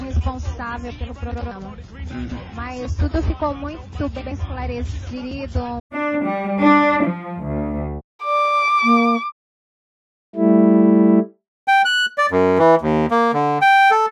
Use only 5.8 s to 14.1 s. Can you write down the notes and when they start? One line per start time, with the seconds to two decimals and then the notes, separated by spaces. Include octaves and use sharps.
5.92 D4
6.21 G3
6.60 D4
7.03 F3
7.42 D2
8.24 D5 D6
8.83 A#3
10.36 G3 A3 E4
11.68 G5
11.85 F#6
12.18 D5
12.31 F#2
12.59 E3
12.81 D#2
13.11 A#3
13.34 D3
13.62 G5
13.91 A4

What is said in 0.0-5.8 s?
responsável pelo programa. Uhum. Mas tudo ficou muito bem esclarecido,